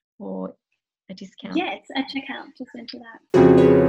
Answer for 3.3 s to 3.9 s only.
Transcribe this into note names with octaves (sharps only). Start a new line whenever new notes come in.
F2 C#3 F3 F#4 G#4
B4 C#5